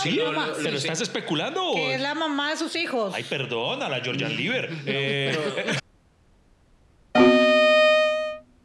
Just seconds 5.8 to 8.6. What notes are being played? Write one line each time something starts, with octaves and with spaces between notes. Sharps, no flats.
B3 C4 F#4 D#5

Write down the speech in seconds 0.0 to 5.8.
sí, yo mamá. lo- ¿pero sí. estás especulando? Que es la mamá de sus hijos. Ay, perdón, a la Georgian Liver. Eh,